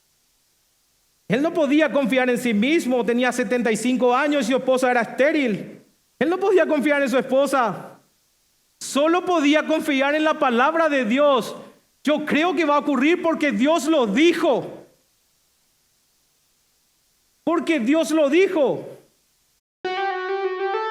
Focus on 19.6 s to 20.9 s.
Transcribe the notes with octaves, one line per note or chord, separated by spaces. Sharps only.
F#4
G4
F#4
G4
F#4
G4
A4